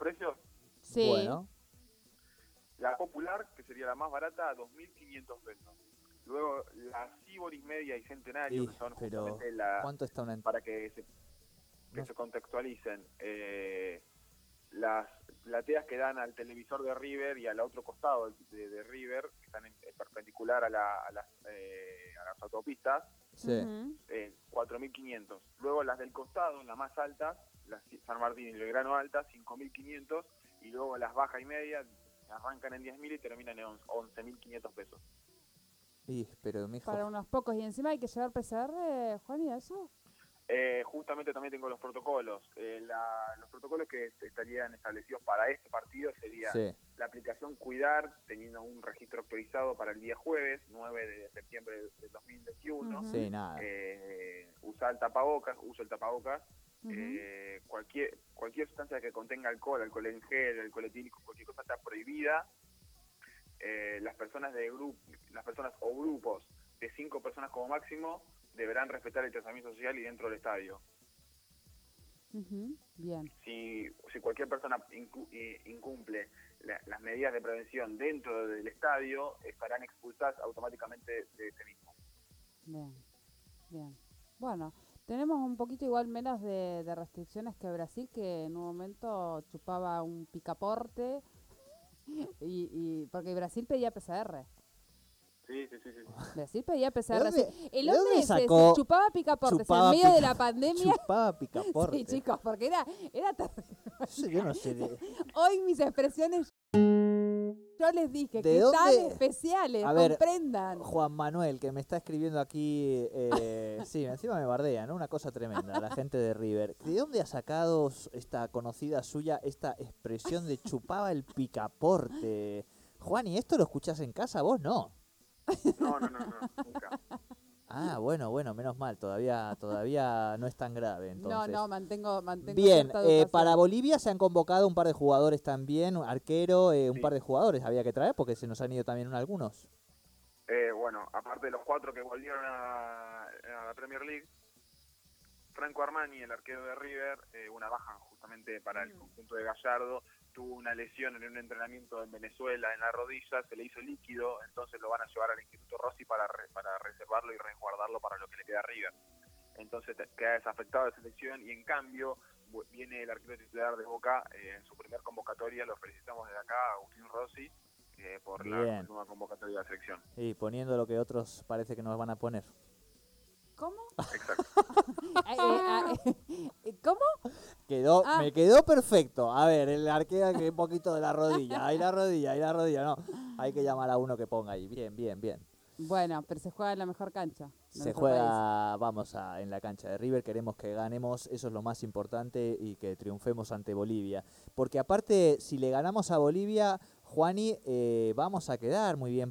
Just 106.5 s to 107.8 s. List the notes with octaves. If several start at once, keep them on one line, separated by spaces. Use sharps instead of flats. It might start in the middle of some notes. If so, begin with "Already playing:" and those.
G#3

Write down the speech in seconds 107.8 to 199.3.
yo les dije ¿De que dónde? tan especiales, A ver, comprendan. Juan Manuel, que me está escribiendo aquí, eh, sí, encima me bardea, ¿no? Una cosa tremenda, la gente de River. ¿De dónde ha sacado esta conocida suya esta expresión de chupaba el picaporte? Juan, ¿y esto lo escuchás en casa? ¿Vos no? No, no, no, no, nunca. Ah, bueno, bueno, menos mal, todavía, todavía no es tan grave entonces. No, no, mantengo, mantengo Bien, eh, para Bolivia se han convocado un par de jugadores también, un arquero, eh, un Sí. par de jugadores había que traer porque se nos han ido también algunos. Eh, bueno, aparte de los cuatro que volvieron a, a la Premier League, Franco Armani, el arquero de River, eh, una baja justamente para el conjunto de Gallardo, tuvo una lesión en un entrenamiento en Venezuela en la rodilla, se le hizo líquido, entonces lo van a llevar al Instituto Rossi para, re- para reservarlo y resguardarlo para lo que le queda a River. Entonces queda desafectado de selección y en cambio viene el arquero titular de Boca eh, en su primer convocatoria, lo felicitamos desde acá, Agustín Rossi, eh, por la nueva convocatoria de la selección. Y poniendo lo que otros parece que nos van a poner. ¿Cómo? Exacto. Eh, eh, eh, ¿Cómo? Quedó, Ah. me quedó perfecto. A ver, el arquero que un poquito de la rodilla, ahí la rodilla, ahí la rodilla, no. Hay que llamar a uno que ponga ahí. Bien, bien, bien. Bueno, pero se juega en la mejor cancha. Se juega, vamos a, en la cancha de River, queremos que ganemos, eso es lo más importante y que triunfemos ante Bolivia. Porque aparte, si le ganamos a Bolivia, Juani, eh, vamos a quedar muy bien